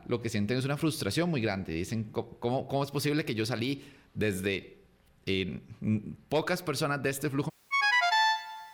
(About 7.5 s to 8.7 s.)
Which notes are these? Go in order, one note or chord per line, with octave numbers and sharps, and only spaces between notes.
C#6
G#5
B5
F5
A5